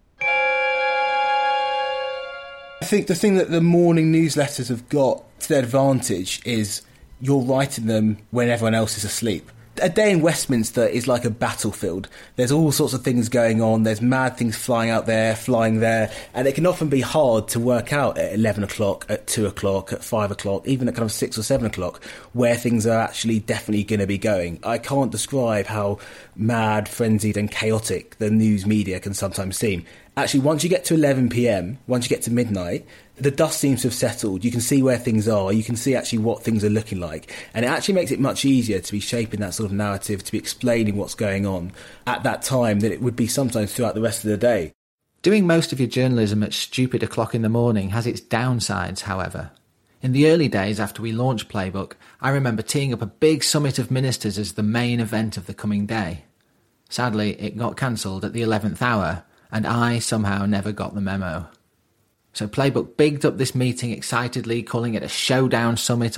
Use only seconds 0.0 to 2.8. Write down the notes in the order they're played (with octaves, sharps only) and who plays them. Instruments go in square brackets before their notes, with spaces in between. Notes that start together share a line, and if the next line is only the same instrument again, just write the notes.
[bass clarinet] C5 [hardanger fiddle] C#5 F5 [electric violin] G#5 [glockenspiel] D7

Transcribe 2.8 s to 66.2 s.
think the thing that the morning newsletters have got to their advantage is you're writing them when everyone else is asleep a day in Westminster is like a battlefield. There's all sorts of things going on. There's mad things flying out there, flying there, and it can often be hard to work out at eleven o'clock, at two o'clock, at five o'clock, even at kind of six or seven o'clock, where things are actually definitely going to be going. I can't describe how mad, frenzied, and chaotic the news media can sometimes seem. Actually, once you get to 11 p.m., once you get to midnight, the dust seems to have settled. You can see where things are. You can see actually what things are looking like. And it actually makes it much easier to be shaping that sort of narrative, to be explaining what's going on at that time than it would be sometimes throughout the rest of the day. Doing most of your journalism at stupid o'clock in the morning has its downsides, however. In the early days after we launched Playbook, I remember teeing up a big summit of ministers as the main event of the coming day. Sadly, it got cancelled at the 11th hour, and I somehow never got the memo. So Playbook bigged up this meeting excitedly, calling it a showdown summit